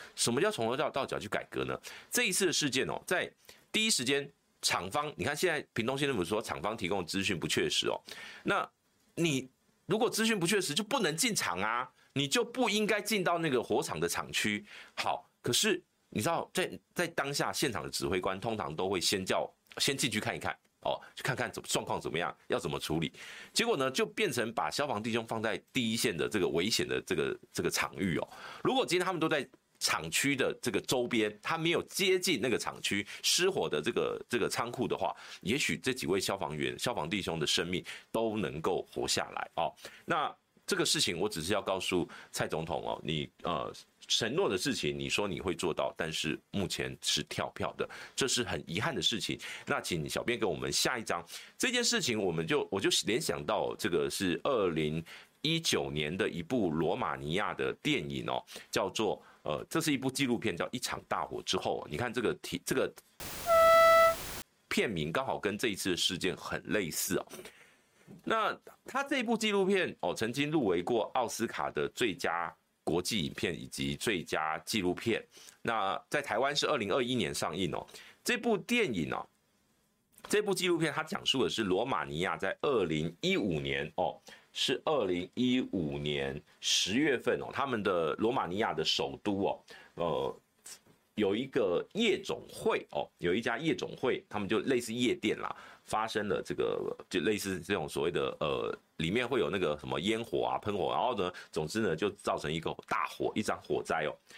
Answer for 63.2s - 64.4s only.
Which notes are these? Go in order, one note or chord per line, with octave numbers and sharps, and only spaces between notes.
E5